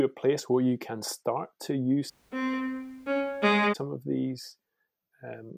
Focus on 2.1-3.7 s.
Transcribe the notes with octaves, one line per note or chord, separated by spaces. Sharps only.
C4
C#4
G#3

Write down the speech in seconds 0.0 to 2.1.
a place where you can start to use